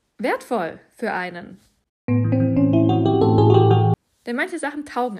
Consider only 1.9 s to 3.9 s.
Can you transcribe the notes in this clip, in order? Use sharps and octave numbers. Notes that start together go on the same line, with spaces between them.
A2 B3
E3
C4
E3
A2 C#4
A2 E4
E3 F#4
E3 G4
A2 A4
A2 G#4
F#4
E3 G4
E3 F#4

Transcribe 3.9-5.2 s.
Denn manche Sachen taugen